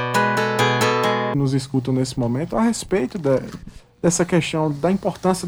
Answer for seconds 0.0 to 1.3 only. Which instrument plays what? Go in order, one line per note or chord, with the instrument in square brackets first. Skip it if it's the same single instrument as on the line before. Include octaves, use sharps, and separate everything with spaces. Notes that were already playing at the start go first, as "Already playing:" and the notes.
Already playing: [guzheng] B2 D5
G#3 B4
G#3 A4
B2 G#4
B2 A4
G#3